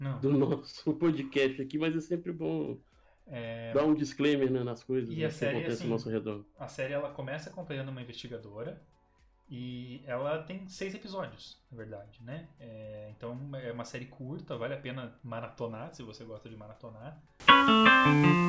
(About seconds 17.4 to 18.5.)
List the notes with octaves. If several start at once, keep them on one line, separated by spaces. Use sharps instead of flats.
C#4 B4 C#5
A3
C4 C5 D5
D3
F3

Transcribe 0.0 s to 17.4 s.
do nosso podcast aqui, mas é sempre bom é... Dá um disclaimer né, nas coisas e né, a série, que acontece assim, ao nosso redor. A série ela começa acompanhando uma investigadora e ela tem seis episódios, na verdade, né? É, então é uma série curta, vale a pena maratonar se você gosta de maratonar.